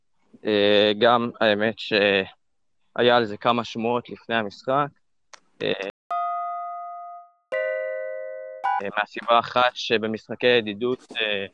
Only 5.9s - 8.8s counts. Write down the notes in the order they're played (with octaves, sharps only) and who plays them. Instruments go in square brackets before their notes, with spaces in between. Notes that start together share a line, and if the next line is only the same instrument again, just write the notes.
[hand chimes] F5 D#6
C5 D#5 B6
G5 G#5 B5 F#6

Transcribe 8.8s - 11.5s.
מהסיבה אחת שבמשחקי ידידות